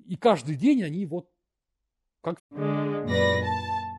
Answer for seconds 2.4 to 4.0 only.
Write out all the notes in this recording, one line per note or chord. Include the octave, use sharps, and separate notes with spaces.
D3 G#3
F#2 A#2 B4 D5 A#6
A5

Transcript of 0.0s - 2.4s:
и каждый день они вот как